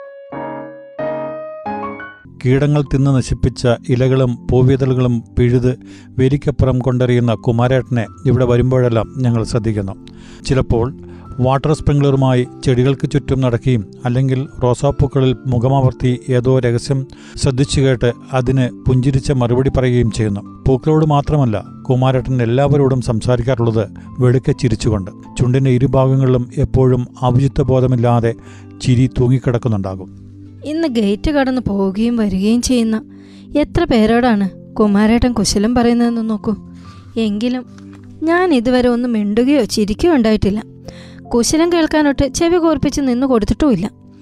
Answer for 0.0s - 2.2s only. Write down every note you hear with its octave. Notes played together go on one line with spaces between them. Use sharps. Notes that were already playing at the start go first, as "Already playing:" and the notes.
Already playing: C#5
C#3 A#3 D#4 C#5
C#3 A#3 D#4 D#5
G#2 G#3 C#4 G#5
C#6
F#6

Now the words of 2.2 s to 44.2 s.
കീടങ്ങൾ തിന്ന് നശിപ്പിച്ച ഇലകളും പൂവിതളുകളും പിഴുത് വേരിക്കപ്പുറം കൊണ്ടെറിയുന്ന കുമാരേട്ടനെ ഇവിടെ വരുമ്പോഴെല്ലാം ഞങ്ങൾ ശ്രദ്ധിക്കുന്നു. ചിലപ്പോൾ വാട്ടർ സ്പ്രിംഗ്ലറുമായി ചെടികൾക്ക് ചുറ്റും നടക്കുകയും അല്ലെങ്കിൽ റോസാപ്പൂക്കളിൽ മുഖമവർത്തി ഏതോ രഹസ്യം ശ്രദ്ധിച്ചു കേട്ട് അതിന് പുഞ്ചിരിച്ച മറുപടി പറയുകയും ചെയ്യുന്നു. പൂക്കളോട് മാത്രമല്ല കുമാരേട്ടൻ എല്ലാവരോടും സംസാരിക്കാറുള്ളത് വെളുക്കെ ചിരിച്ചുകൊണ്ട്. ചുണ്ടിന്റെ ഇരുഭാഗങ്ങളിലും എപ്പോഴും അഭിജിത്വ ബോധമില്ലാതെ ചിരി തൂങ്ങിക്കിടക്കുന്നുണ്ടാകും. ഇന്ന് ഗേറ്റ് കടന്ന് പോവുകയും വരികയും ചെയ്യുന്ന എത്ര പേരോടാണ് കുമാരേട്ടൻ കുശലം പറയുന്നതെന്ന് നോക്കൂ. എങ്കിലും ഞാൻ ഇതുവരെ ഒന്നും മിണ്ടുകയോ ചിരിക്കുകയോ ഉണ്ടായിട്ടില്ല. കുശലം കേൾക്കാനൊട്ട് ചെവി കോർപ്പിച്ച് നിന്ന് കൊടുത്തിട്ടുമില്ല.